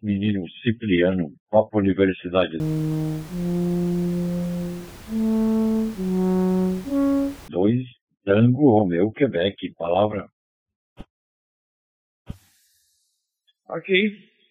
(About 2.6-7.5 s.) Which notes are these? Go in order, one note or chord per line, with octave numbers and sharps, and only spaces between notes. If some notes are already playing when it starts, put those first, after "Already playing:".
Already playing: D#3
F3
A3
F#3
C#4